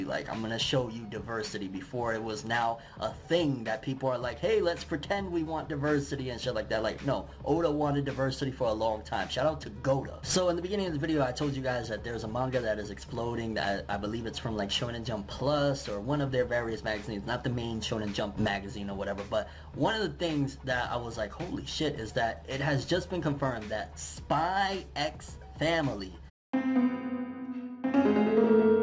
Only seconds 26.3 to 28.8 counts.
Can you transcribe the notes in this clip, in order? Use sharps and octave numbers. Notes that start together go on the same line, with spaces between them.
C4
B3
C4
C#4
G#3
G#3
A3
A#3
A3
A#3
A3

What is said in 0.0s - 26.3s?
Like I'm gonna show you diversity. Before it was now a thing that people are like, hey, let's pretend we want diversity and shit like that. Like no, Oda Wanted diversity for a long time. Shout out to Oda. So in the beginning of the video, I told you guys that there's a manga that is exploding that I believe it's from like Shonen Jump Plus or one of their various magazines, not the main Shonen Jump magazine or whatever, but one of the things that I was like, holy shit, is that it has just been confirmed that Spy X Family